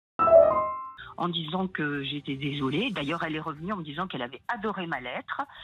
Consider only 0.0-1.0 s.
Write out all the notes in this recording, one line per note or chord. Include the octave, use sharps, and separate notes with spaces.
E6
E5
D5
D#5
C6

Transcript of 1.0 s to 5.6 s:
en disant que j'étais désolée. D'ailleurs, elle est revenue en me disant qu'elle avait adoré ma lettre